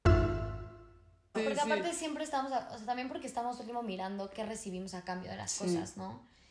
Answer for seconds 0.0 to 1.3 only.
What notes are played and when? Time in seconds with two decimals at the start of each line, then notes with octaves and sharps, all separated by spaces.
0.05 G#1 F2 G#2 F4 E5 E6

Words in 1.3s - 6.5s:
sí, porque sí. aparte siempre estamos, a- o sea, también porque estamos tiempo mirando qué recibimos a cambio de las Sí. cosas, ¿no?